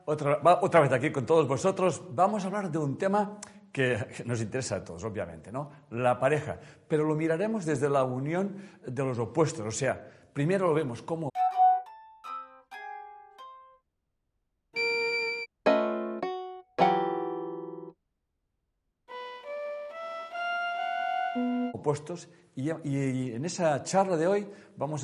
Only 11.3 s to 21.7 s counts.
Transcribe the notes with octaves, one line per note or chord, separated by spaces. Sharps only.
F#5 G5 A5 E6
F#4 G4 B4 F#5
A5
C4 B5 D#6 E6
G4 G#4 G#5
C5
A#4 D7
A3 C#4 F4 B4 D#5
F#4
E3 F#3 F4 G4 F#5
B4
D5
E5
F5 F6
F#5
B3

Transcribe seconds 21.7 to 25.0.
opuestos y, en esa charla de hoy vamos